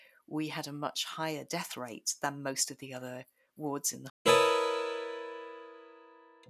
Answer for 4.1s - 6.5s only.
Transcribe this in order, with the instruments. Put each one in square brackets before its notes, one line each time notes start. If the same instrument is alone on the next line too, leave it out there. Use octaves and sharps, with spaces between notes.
[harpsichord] E4 A#4 B4 C#5 D#5 A5